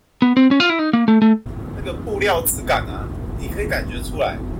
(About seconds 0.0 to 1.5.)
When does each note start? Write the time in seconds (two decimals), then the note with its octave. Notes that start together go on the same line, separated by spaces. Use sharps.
0.22 B3
0.37 C4
0.51 C#4
0.60 F4
0.70 E4
0.79 D#4
0.93 A#3
1.08 A3
1.22 A3